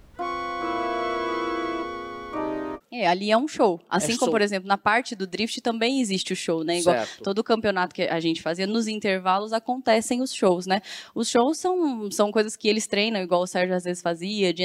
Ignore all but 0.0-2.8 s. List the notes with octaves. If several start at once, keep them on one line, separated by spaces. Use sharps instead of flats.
C4 F4 B4 C#6
A#2 E4
G#4
C3 D#4 D5 A5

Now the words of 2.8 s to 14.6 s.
É, ali é um show. Assim É como, show. por exemplo, na parte do drift também existe o show, né? Igual Certo. todo campeonato que a gente fazia, nos intervalos acontecem os shows, né? Os shows são, são coisas que eles treinam, igual o Sérgio às vezes fazia, de